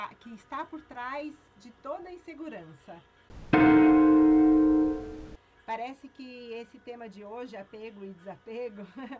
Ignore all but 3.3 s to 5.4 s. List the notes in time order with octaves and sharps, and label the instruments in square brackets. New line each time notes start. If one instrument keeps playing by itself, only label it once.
[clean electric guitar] D#4 A4 A#4 C5 F5 F#5